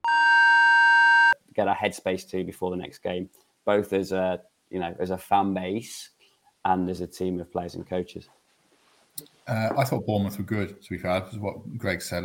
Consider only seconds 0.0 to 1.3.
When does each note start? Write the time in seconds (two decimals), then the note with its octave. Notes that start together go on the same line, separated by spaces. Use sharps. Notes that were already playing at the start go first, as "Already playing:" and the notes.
0.04 A#5 G6